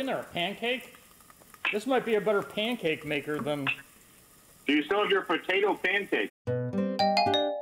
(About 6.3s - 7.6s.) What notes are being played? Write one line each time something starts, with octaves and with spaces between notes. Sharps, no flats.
B2
G3 C4
G3 D#5 G5
F5 G#5
D4 G4
D5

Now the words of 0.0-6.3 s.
in there? A pancake? This might be a better pancake maker than Do you still have your potato pancake